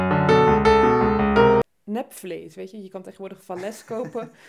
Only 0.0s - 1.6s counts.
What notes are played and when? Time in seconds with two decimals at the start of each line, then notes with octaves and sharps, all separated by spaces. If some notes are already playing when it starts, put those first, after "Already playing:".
Already playing: F#2
0.11 D3
0.29 B2 A4
0.47 C#2
0.65 C#2 A4
0.83 B2
1.01 C#2
1.19 C#2
1.36 C3 A#4